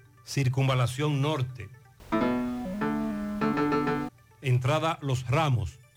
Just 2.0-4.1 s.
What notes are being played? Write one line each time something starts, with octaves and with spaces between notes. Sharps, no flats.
A2
B2 B3
F#3
G#3
D3 A3
G#3
D3 A3
C#4
D3 D4
D3 B3
D3